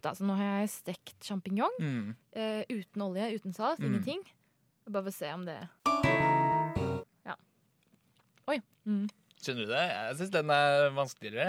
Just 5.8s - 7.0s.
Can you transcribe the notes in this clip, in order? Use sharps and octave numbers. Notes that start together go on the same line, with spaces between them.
C#4 D4 E4 D6
C3 D#3 F3 F#3 A3 D#4 E4 C#5
C#3 E3 A#5
D#3
F#2 C3 F#3 G3 A#4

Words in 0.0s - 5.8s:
da Så nå har jeg stekt sjampinjong Mm. uh, uten olje, uten salt, Mm. ingenting. Bare for å se om det